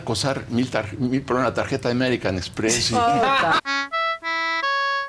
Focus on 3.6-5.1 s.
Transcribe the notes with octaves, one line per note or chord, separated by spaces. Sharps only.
C#4
E5
E4
C#5